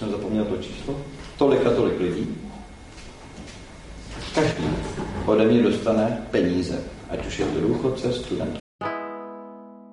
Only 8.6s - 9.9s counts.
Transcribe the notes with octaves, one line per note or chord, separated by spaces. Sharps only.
G#3 B3 E4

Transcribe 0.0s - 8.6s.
jsem zapomněl to číslo, tolik a tolik lidí. Každý ode mě dostane peníze, ať už je to důchodce, student